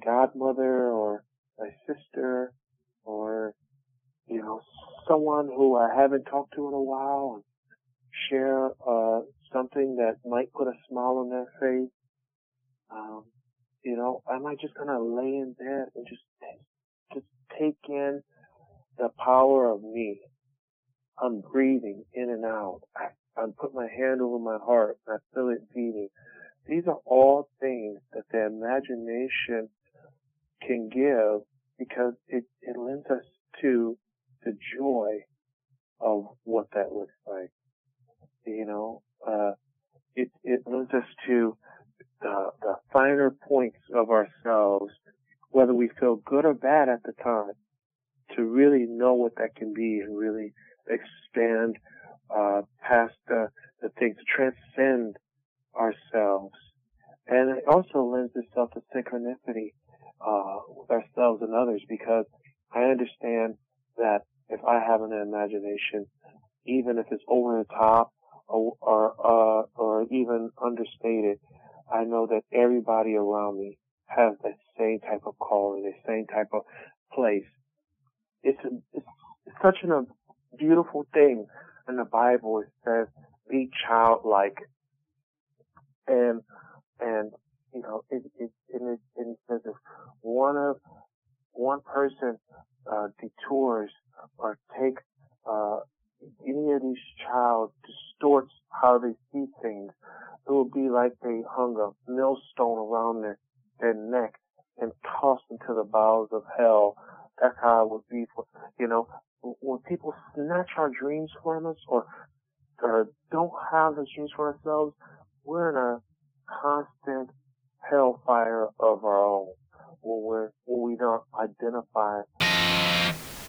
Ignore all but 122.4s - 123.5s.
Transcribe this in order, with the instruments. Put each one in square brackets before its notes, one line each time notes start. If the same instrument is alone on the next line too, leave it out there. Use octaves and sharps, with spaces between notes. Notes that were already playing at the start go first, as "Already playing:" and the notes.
[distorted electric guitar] F3 D#5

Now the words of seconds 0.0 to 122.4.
godmother or my sister or, you know, someone who I haven't talked to in a while and share, uh, something that might put a smile on their face? Um, you know, am I just gonna lay in bed and just, just take in the power of me? I'm breathing in and out. I, I'm put my hand over my heart I feel it beating. These are all things that the imagination can give because it, it lends us to the joy of what that looks like. You know, uh, it, it lends us to the, the finer points of ourselves, whether we feel good or bad at the time, to really know what that can be and really expand uh, past the, the things, to transcend ourselves. And it also lends itself to synchronicity uh, with ourselves and others because I understand that if I have an imagination, even if it's over the top or or, uh, or even understated, I know that everybody around me has that same type of calling, the same type of place. It's, a, it's, such a beautiful thing in the Bible. It says, be childlike. And, and, you know, it, it, and it, and it says if one of, one person, uh, detours or take, uh, any of these child distorts how they see things, it will be like they hung a millstone around their, their neck and tossed into the bowels of hell. That's how it would be for, you know, when people snatch our dreams from us or, or don't have the dreams for ourselves, we're in a constant hellfire of our own when we're, when we don't identify